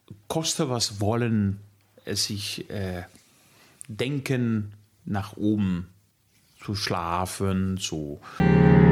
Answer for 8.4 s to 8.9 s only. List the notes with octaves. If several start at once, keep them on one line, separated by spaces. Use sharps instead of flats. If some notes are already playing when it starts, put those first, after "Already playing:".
Already playing: D#2 C#3 F3 G#3 G4